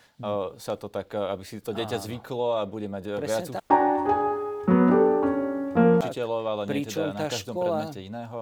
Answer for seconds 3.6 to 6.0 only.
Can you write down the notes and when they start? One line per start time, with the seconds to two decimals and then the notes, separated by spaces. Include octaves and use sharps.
3.70 D4 F#4 G5 G#5 A#5
4.05 G#4 G#5
4.68 F#3 B3
4.89 D4 G4 A4
5.23 C#4
5.75 F3 A#3